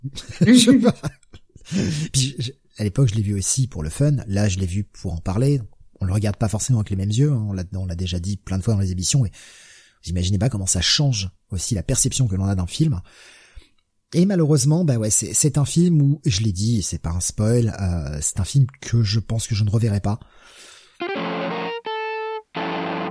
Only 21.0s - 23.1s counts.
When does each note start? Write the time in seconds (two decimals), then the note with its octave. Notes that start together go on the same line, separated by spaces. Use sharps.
21.01 F4
21.09 G4
21.15 F2 C#3 F3 A3 C#4 A4
21.41 C#5
21.51 A#4
21.86 A4
22.56 G2 F3 C#4 E4 A4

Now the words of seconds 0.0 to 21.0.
je Puis à l'époque, je l'ai vu aussi pour le fun. Là, je l'ai vu pour en parler. On le regarde pas forcément avec les mêmes yeux. Hein. On l'a on l'a déjà dit plein de fois dans les émissions. Et vous imaginez pas comment ça change aussi la perception que l'on a d'un film. Et malheureusement, bah ouais, c'est un film où, je l'ai dit, c'est pas un spoil, euh, c'est un film que je pense que je ne reverrai pas.